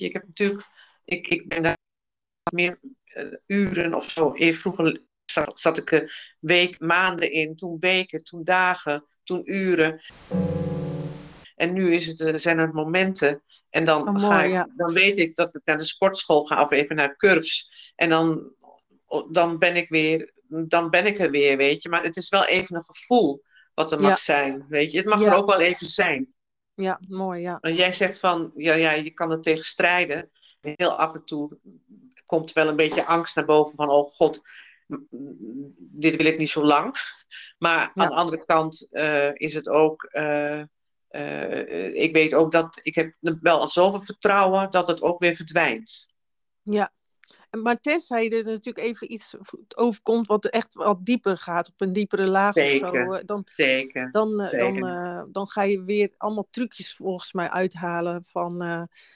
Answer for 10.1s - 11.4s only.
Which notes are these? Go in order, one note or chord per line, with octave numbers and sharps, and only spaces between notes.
F#2 D3 E3 F#3 C5